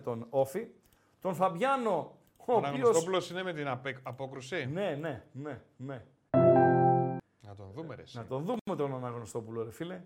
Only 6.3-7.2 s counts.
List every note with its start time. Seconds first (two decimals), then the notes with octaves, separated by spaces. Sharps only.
6.34 C3 F3 E5
6.56 G5